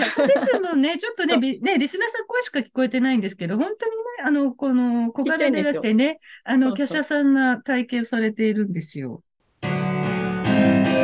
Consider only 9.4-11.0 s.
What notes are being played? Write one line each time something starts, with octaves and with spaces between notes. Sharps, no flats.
D2 D3 F#3 B3
D2 D3 F#3 B3
G#2 E3 G3 C4 D#4
E3 G3 C4 D#4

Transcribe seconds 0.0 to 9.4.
そうですもんね。ちょっとね、ね、リスナーさん声しか聞こえてないんですけど、本当にね、あの、この、小柄で出してね、あの、華奢さんな体型をされているんですよ。